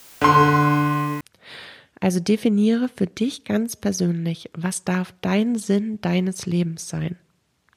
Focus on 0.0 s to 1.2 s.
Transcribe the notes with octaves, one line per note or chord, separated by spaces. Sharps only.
D3 C6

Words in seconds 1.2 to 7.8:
Also definiere für dich ganz persönlich, was darf dein Sinn deines Lebens sein?